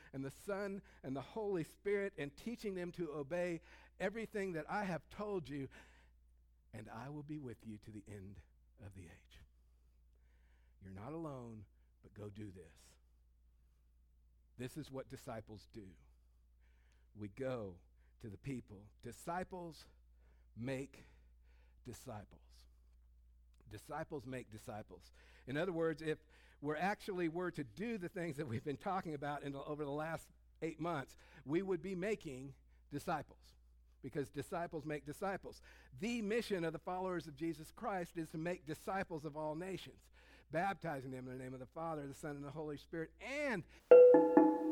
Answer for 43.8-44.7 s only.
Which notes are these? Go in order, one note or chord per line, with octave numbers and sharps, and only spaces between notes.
B4
D#4
D#4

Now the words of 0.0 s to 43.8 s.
and the Son and the Holy Spirit, and teaching them to obey everything that I have told you, and I will be with you to the end of the age. You're not alone, but go do this. This is what disciples do. We go to the people. Disciples make disciples. Disciples make disciples. In other words, if we're actually were to do the things that we've been talking about the, over the last eight months, we would be making disciples because disciples make disciples. The mission of the followers of Jesus Christ is to make disciples of all nations, baptizing them in the name of the Father, the Son, and the Holy Spirit, and